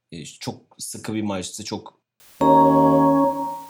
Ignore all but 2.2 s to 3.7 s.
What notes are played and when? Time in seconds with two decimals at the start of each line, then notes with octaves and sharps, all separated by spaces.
2.41 D#2 C#4 A#5